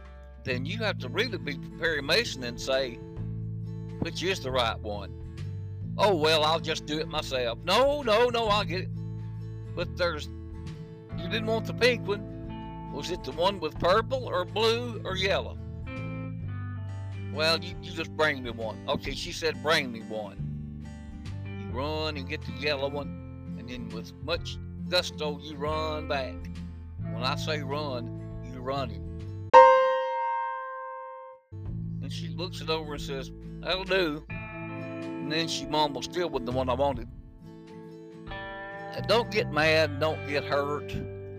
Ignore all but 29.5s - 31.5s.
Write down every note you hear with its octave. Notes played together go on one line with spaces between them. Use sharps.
C5 A#5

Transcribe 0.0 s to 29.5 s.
Then you have to really be Perry Mason and say, which is the right one. Oh well, I'll just do it myself. No, no, no, I'll get it. But there's, you didn't want the pink one. Was it the one with purple or blue or yellow? Well, you, you just bring me one. Okay, she said, bring me one. You run and get the yellow one, and then with much gusto, you run back. When I say run, you running.